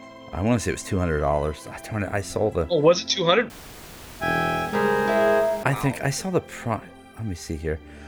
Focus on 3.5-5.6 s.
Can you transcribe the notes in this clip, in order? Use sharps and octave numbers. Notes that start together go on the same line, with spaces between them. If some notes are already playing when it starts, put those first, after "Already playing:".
E1 E5 G5 G#5
C#3 G3 G#3 G#4 A#4 C5
E4 E5